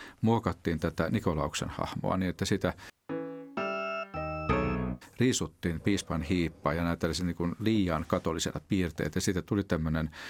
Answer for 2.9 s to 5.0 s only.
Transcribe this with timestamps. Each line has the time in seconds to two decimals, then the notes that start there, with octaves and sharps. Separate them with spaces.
3.09 E3 C#4
3.57 G3 E5 E6 F6
4.14 D#2 D#5 G5 E6
4.49 B1 C3 D#4 G#4 A4 C#5 D#6